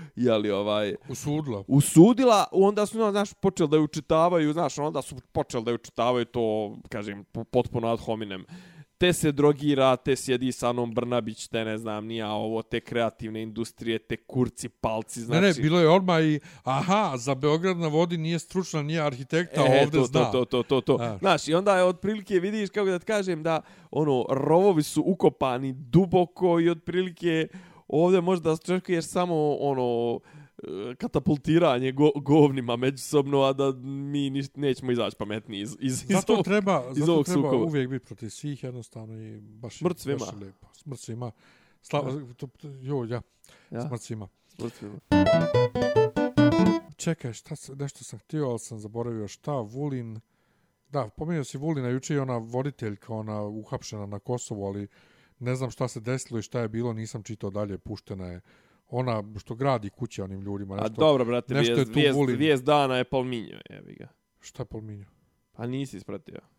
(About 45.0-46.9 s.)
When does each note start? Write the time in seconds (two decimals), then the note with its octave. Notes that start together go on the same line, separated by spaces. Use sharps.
45.12 F#2 D4
45.26 E5
45.33 E3 B3
45.41 D5
45.54 B2 B4
45.75 B3
45.82 D5
45.95 B2 A4
46.16 B3 D4
46.38 B2 D4
46.52 E4
46.58 F#3 A3
46.66 E4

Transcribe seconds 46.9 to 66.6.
Čekaj, šta, nešto sam htio, ali sam zaboravio šta, Vulin, da, pomenuo si Vulina, juče je ona voditeljka, ona uhapšena na Kosovu, ali ne znam šta se desilo i šta je bilo, nisam čitao dalje, puštena je ona što gradi kuće onim ljudima. A Nešto, dobro, brate, nešto je vijest, tu vijest, vijest dana je Palminjo, jebi ga. Šta je Palminjo? Pa nisi ispratio.